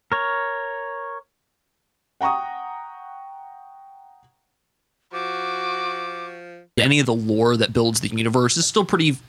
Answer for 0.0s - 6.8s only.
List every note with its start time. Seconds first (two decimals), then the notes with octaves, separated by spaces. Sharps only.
0.12 A#4 C#5
2.21 F#5 G5 A#5 C#6 D#6
5.13 F3 F#4 D6